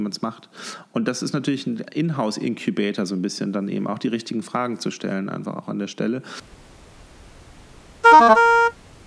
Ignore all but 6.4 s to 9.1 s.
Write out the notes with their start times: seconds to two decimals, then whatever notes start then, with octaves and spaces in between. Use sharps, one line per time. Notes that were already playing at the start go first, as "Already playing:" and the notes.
8.04 A#4
8.12 D#4
8.20 A#3
8.28 A3
8.36 A#4